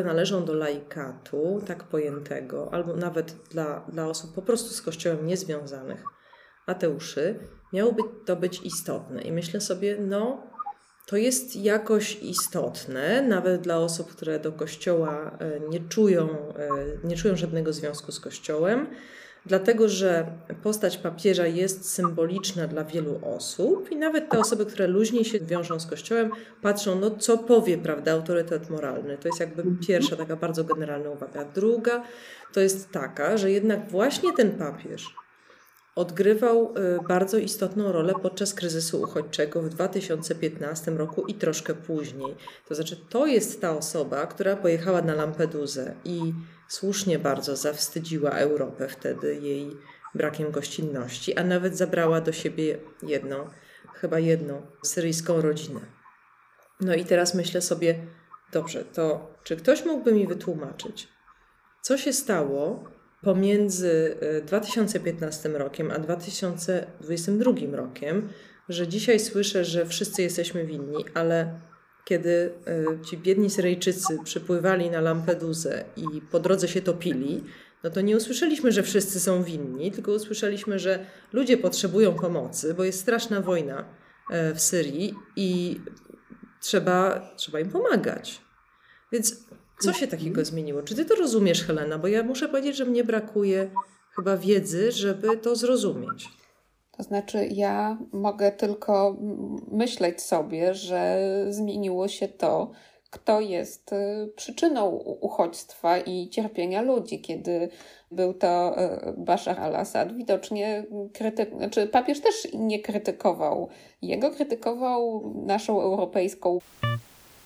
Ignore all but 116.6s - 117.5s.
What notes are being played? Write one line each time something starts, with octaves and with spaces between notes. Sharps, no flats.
A#2 D5